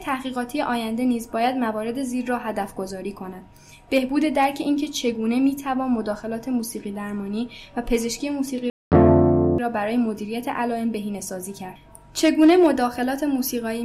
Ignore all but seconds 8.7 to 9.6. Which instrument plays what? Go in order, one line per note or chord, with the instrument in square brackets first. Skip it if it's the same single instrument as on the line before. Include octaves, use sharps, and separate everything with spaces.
[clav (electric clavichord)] F2 D3 F3 A3